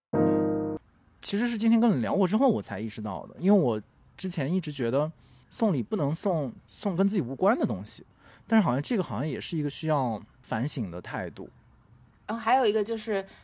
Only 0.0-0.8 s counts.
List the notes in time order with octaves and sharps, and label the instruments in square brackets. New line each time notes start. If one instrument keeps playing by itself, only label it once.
[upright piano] G#1 G#2 F3 A#3 D#4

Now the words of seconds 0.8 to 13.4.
其实是今天跟你聊过之后我才意识到的，因为我之前一直觉得送礼不能送送跟自己无关的东西，但是好像这个好像也是一个需要反省的态度。然后还有一个就是，